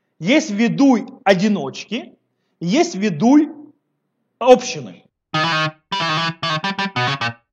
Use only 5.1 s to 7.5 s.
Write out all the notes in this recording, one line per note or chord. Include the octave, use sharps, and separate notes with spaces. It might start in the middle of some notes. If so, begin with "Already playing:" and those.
D#3
E3
D#3
G3
E3
D#3
E3
E3
D#3
G3
G3
B2
C#3
A#2